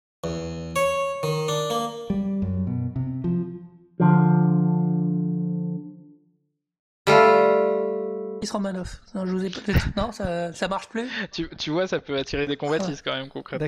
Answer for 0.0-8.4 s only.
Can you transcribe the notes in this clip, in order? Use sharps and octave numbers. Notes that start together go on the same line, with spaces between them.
E2
C#5
D#3
D4
A#3
G3
F#2
B2
C3
F3
D3 F3
G3 A3 F4